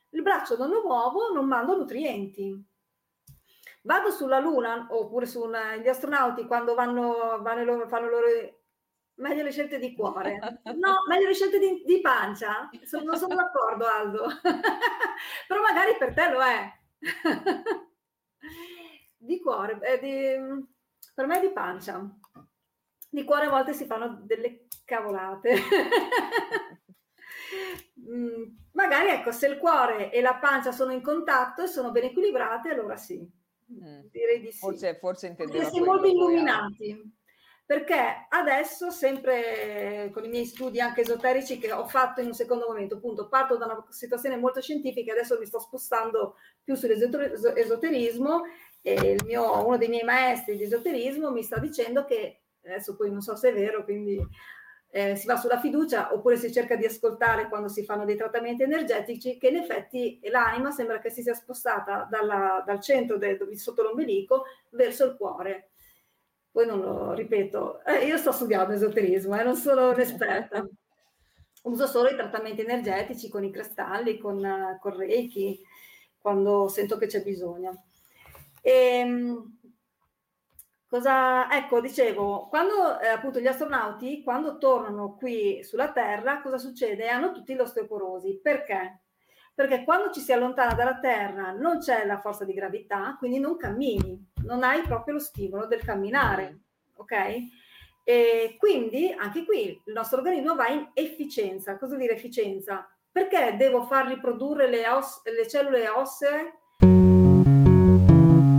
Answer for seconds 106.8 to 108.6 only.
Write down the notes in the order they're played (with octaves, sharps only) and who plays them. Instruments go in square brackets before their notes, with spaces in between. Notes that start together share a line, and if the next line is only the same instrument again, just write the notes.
[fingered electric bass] F#2 F#3
F#2
C#3
C#3
F#2 F#3
F#2
C#3 E3
C#3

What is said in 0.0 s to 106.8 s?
Il braccio non lo muovo, non mando nutrienti vado sulla Luna oppure sugli astronauti quando vanno, vanno, fanno loro meglio le scelte di cuore no, meglio le scelte di, di pancia sono, non sono d'accordo Aldo però magari per te lo è di cuore eh, di, per me è di pancia di cuore a volte si fanno delle cavolate mm, magari ecco se il cuore e la pancia sono in contatto e sono ben equilibrate allora sì Mm. Direi di sì. Forse, forse intendeva Siete molto illuminati. Perché adesso, sempre con i miei studi anche esoterici che ho fatto in un secondo momento, appunto, parto da una situazione molto scientifica, adesso mi sto spostando più sull'esoterismo e mio, uno dei miei maestri di esoterismo mi sta dicendo che, adesso poi non so se è vero, quindi eh, si va sulla fiducia oppure si cerca di ascoltare quando si fanno dei trattamenti energetici che in effetti l'anima sembra che si sia spostata dalla, dal centro del, sotto l'ombelico verso il cuore. Poi non lo ripeto, eh, io sto studiando esoterismo, eh, non sono un'esperta. Uso solo i trattamenti energetici con i cristalli, con, con Reiki, quando sento che c'è bisogno. E, ehm, Cosa, ecco, dicevo, quando eh, appunto gli astronauti, quando tornano qui sulla Terra, cosa succede? Hanno tutti l'osteoporosi. Perché? Perché quando ci si allontana dalla Terra non c'è la forza di gravità, quindi non cammini, non hai proprio lo stimolo del camminare, mm. ok? E quindi anche qui il nostro organismo va in efficienza. Cosa vuol dire efficienza? Perché devo far riprodurre le, os- le cellule ossee